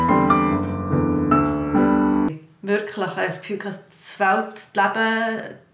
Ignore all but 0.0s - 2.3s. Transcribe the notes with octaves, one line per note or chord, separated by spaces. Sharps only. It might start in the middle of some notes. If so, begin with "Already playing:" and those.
Already playing: E2 B5
D3 G3 C4 C6
D6
F#1
E2 D3
D2 E6
D3 G3 B3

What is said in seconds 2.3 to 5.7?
Wirklich. Ich das Gefühl, das Feld, das Leben